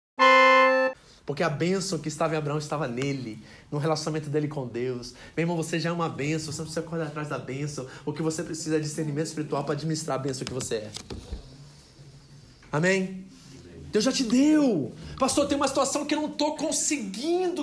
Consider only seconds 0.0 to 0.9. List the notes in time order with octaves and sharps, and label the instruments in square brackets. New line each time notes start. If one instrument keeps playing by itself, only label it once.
[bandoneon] C4 A5 [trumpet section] B4 C6